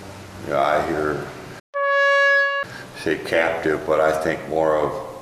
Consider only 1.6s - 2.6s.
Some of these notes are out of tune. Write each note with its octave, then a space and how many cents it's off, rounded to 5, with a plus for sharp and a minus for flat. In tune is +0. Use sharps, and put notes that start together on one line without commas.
C#5 +15